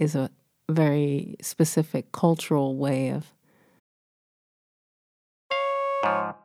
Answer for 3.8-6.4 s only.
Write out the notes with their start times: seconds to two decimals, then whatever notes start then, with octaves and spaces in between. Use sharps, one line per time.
5.51 C#5 F5
6.03 G#2 F3